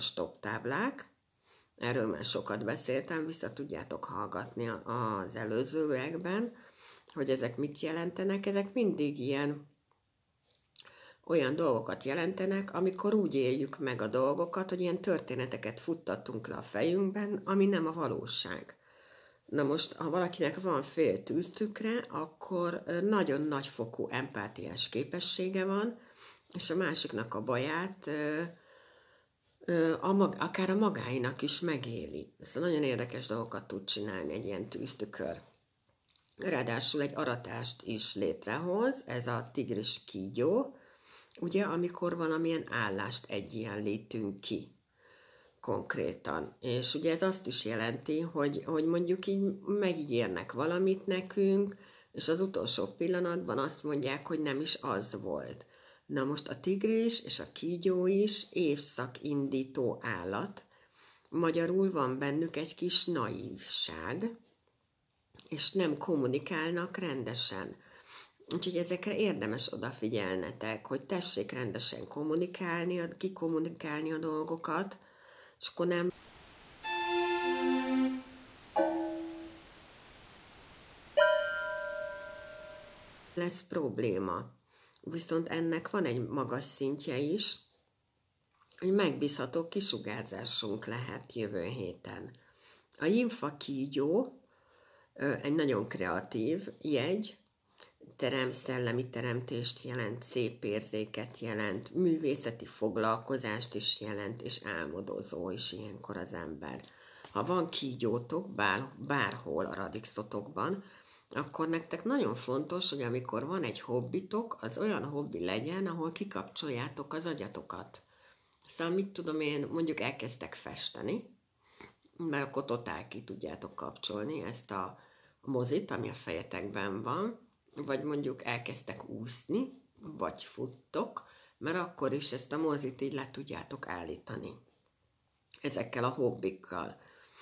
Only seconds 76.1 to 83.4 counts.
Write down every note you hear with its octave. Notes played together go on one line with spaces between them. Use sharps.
F4 A5
C4
E4 C#5 D#5 F5 G#5
D5 D#5 B5 F6 G6